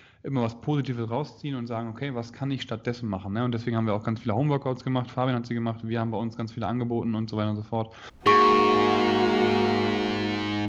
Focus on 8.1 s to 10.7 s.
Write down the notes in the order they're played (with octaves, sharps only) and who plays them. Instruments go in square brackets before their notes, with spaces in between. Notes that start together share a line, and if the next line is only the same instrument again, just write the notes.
[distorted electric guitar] G#2 [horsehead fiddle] A#3 F#4 [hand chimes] G#4 C#6